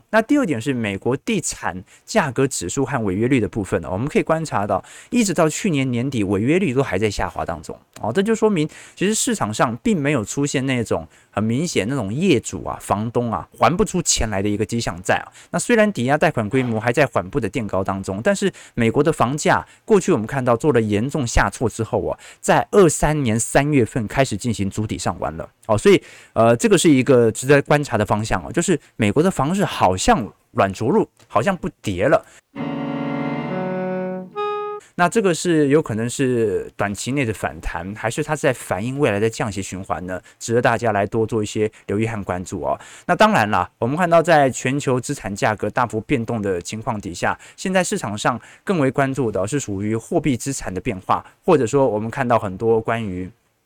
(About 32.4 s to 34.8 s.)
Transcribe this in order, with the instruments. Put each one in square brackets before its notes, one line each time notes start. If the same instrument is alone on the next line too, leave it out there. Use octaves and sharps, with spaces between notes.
[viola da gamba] E2 D3 A#3 [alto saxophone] C#4
[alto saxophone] F#3
G#4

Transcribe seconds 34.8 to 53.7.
那这个是有可能是短期内的反弹，还是它在反映未来的降息循环呢？值得大家来多做一些留意和关注哦。那当然啦，我们看到在全球资产价格大幅变动的情况底下，现在市场上更为关注的是属于货币资产的变化，或者说我们看到很多关于。